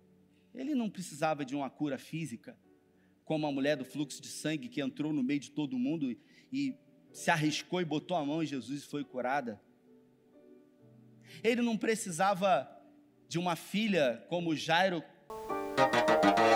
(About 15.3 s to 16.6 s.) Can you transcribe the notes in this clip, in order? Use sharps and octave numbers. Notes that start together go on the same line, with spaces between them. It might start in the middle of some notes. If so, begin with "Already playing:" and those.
Already playing: A3
D4 G4 D5
C3 D#4
A#2
A2 A#4 D5 F5
G2
A2 D#4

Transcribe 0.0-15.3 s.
ele não precisava de uma cura física, como a mulher do fluxo de sangue que entrou no meio de todo mundo e se arriscou e botou a mão em Jesus e foi curada. Ele não precisava de uma filha como Jairo,